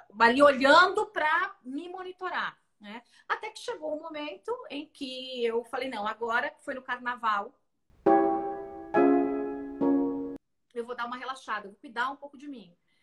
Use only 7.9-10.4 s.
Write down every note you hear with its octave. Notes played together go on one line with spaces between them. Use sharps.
E4 G4 C#5
C#4 F4 G#4 E5 G#5
C#4 F4 A#4 C#5